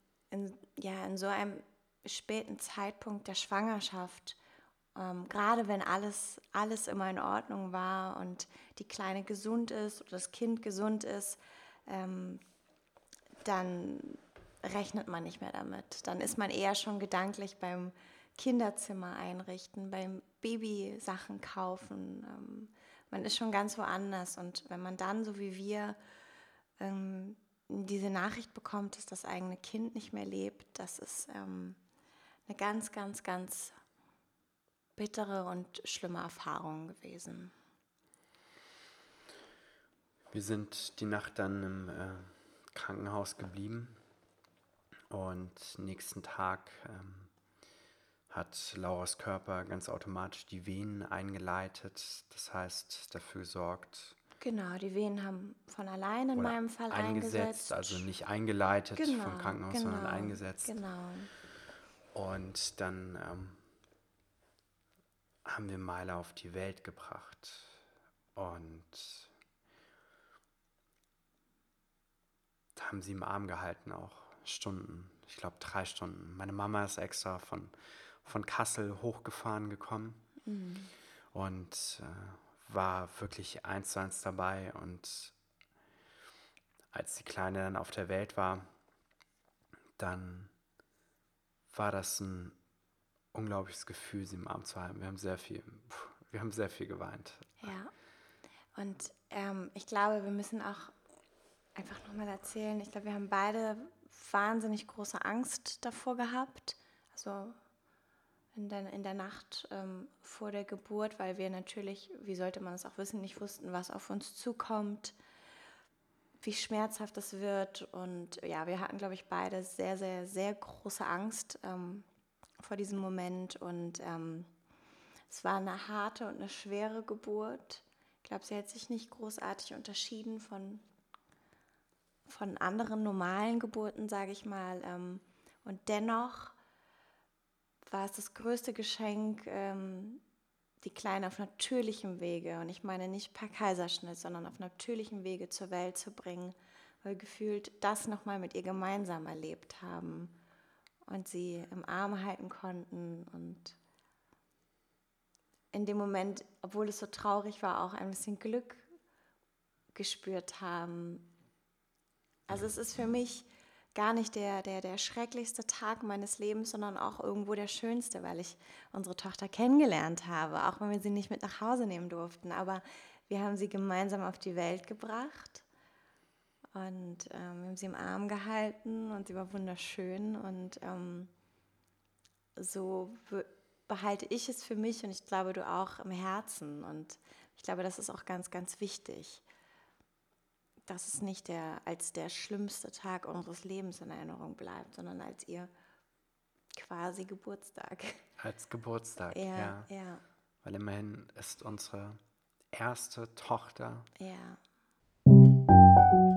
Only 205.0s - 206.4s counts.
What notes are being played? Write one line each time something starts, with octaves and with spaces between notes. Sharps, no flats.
C3 G3
F#2 G5
F#5
F#3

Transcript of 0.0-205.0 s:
in, ja, in so einem späten Zeitpunkt der Schwangerschaft, ähm, gerade wenn alles, alles immer in Ordnung war und die Kleine gesund ist oder das Kind gesund ist, ähm, dann rechnet man nicht mehr damit. Dann ist man eher schon gedanklich beim Kinderzimmer einrichten, beim Babysachen kaufen. Ähm, man ist schon ganz woanders. Und wenn man dann, so wie wir, ähm, diese Nachricht bekommt, dass das eigene Kind nicht mehr lebt, das ist ähm, eine ganz, ganz, ganz bittere und schlimme Erfahrung gewesen. Wir sind die Nacht dann im äh, Krankenhaus geblieben und nächsten Tag ähm, hat Lauras Körper ganz automatisch die Venen eingeleitet, das heißt dafür gesorgt, Genau, die Wehen haben von allein in meinem Fall eingesetzt, eingesetzt. also nicht eingeleitet genau, vom Krankenhaus, genau, sondern eingesetzt. Genau. Und dann ähm, haben wir Meile auf die Welt gebracht. Und haben sie im Arm gehalten auch Stunden. Ich glaube drei Stunden. Meine Mama ist extra von, von Kassel hochgefahren gekommen mhm. und äh, war wirklich eins zu eins dabei. Und als die Kleine dann auf der Welt war, dann war das ein unglaubliches Gefühl, sie im Arm zu halten. Wir haben sehr viel, wir haben sehr viel geweint. Ja. Und ähm, ich glaube, wir müssen auch einfach nochmal erzählen. Ich glaube, wir haben beide wahnsinnig große Angst davor gehabt. Also in der, in der Nacht ähm, vor der Geburt, weil wir natürlich, wie sollte man es auch wissen, nicht wussten, was auf uns zukommt, wie schmerzhaft es wird. Und ja, wir hatten, glaube ich, beide sehr, sehr, sehr große Angst ähm, vor diesem Moment. Und ähm, es war eine harte und eine schwere Geburt. Ich glaube, sie hat sich nicht großartig unterschieden von von anderen normalen Geburten, sage ich mal. Ähm, und dennoch war es das größte Geschenk, ähm, die Kleine auf natürlichem Wege, und ich meine nicht per Kaiserschnitt, sondern auf natürlichem Wege zur Welt zu bringen, weil gefühlt das nochmal mit ihr gemeinsam erlebt haben und sie im Arm halten konnten und in dem Moment, obwohl es so traurig war, auch ein bisschen Glück gespürt haben, also es ist für mich gar nicht der, der, der schrecklichste Tag meines Lebens, sondern auch irgendwo der schönste, weil ich unsere Tochter kennengelernt habe, auch wenn wir sie nicht mit nach Hause nehmen durften. Aber wir haben sie gemeinsam auf die Welt gebracht und ähm, wir haben sie im Arm gehalten und sie war wunderschön und ähm, so behalte ich es für mich und ich glaube du auch im Herzen. Und ich glaube, das ist auch ganz, ganz wichtig dass es nicht der, als der schlimmste Tag unseres Lebens in Erinnerung bleibt, sondern als ihr quasi Geburtstag. Als Geburtstag, ja. Ja. ja. Weil immerhin ist unsere erste Tochter ja.